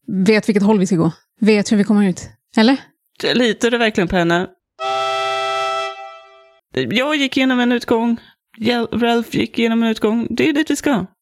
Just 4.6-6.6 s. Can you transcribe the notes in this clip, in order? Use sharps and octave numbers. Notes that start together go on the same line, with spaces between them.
G4 E5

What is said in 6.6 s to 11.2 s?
Jag gick igenom en utgång. Ralph gick igenom en utgång. Det är dit vi ska.